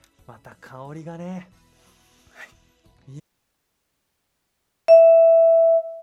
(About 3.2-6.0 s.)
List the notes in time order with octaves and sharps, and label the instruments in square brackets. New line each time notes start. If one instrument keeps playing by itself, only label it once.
[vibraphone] E5